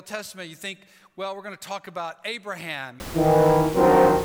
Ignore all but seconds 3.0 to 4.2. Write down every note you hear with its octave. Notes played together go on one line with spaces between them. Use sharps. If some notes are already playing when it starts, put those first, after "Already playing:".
D#3 E3
D#3 F3 F#3 C4 D4 A#4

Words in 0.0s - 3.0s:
Testament, you think, well, we're going to talk about Abraham,